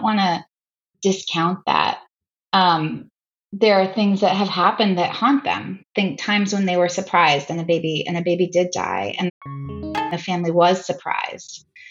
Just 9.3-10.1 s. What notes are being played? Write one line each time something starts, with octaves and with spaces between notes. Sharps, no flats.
C#3 C#6
E2 G#3
D#4
G#4 A4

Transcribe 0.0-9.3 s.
want to discount that. Um, there are things that have happened that haunt them. Think times when they were surprised and a baby and a baby did die, and